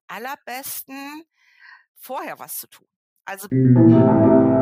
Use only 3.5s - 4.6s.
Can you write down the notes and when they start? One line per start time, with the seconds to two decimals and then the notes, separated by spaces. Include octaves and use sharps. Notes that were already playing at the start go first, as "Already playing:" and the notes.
3.52 C3
3.65 B2
3.76 A#2 E3
3.92 C3
3.98 A2
4.07 C2
4.18 A2
4.23 C3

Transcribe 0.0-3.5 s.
allerbesten, vorher was zu tun. Also